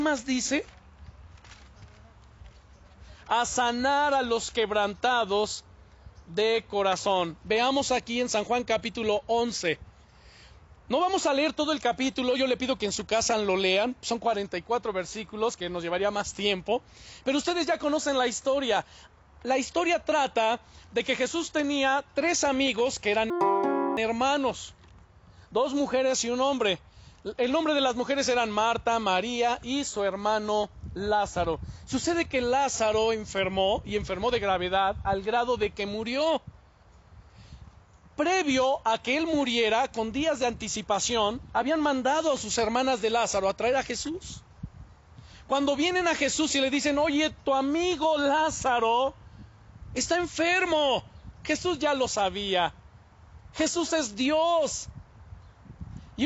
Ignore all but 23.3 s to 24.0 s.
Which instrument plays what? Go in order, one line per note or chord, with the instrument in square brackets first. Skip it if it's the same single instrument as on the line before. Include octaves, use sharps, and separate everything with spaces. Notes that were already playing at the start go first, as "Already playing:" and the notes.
Already playing: [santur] F4
G3
C#4